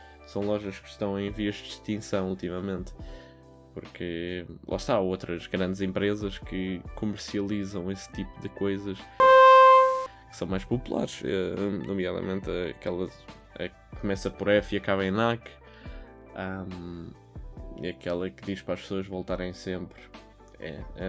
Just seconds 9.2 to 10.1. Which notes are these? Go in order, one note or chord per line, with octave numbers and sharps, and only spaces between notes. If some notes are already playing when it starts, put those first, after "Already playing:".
Already playing: C5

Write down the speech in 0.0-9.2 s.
São lojas que estão em vias de extinção ultimamente. Porque lá está, há outras grandes empresas que comercializam esse tipo de coisas